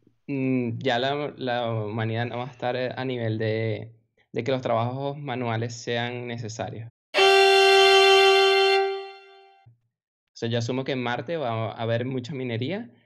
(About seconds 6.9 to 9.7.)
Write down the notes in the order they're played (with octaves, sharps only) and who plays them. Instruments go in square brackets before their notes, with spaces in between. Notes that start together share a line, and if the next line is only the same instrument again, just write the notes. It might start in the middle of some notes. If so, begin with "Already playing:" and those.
[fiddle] G4 F5